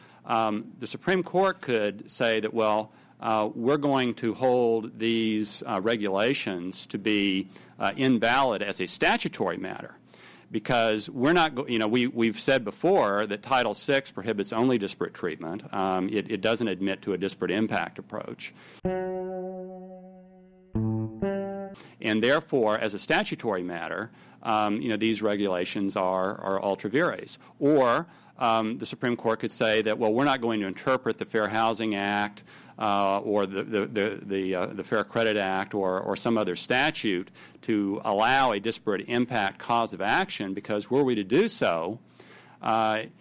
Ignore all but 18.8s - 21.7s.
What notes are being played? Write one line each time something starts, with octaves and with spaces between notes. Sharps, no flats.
F#3
A2
G3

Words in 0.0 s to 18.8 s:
Um, the Supreme Court could say that well. Uh, we're going to hold these uh, regulations to be uh, invalid as a statutory matter because we're not, you know, we, we've said before that Title VI prohibits only disparate treatment. Um, it, it, doesn't admit to a disparate impact approach.